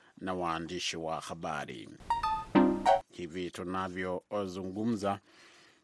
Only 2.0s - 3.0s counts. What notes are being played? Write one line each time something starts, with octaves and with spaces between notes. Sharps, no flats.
A#5
A5 D#6
G3 C4 D4 D#4 F4
C#5 E5 F#5 G5 A#5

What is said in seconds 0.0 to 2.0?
na waandishi wa habari.